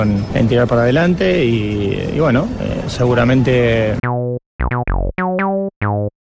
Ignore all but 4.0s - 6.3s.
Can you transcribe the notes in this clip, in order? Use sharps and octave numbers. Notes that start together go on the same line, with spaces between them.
B2
B1
B2
F#1
F#3
G3
G#2